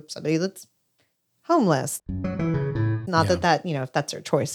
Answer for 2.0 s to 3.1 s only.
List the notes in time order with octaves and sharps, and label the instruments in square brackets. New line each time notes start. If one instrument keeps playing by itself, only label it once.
[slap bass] F#2
F#3
E3
C#3
A2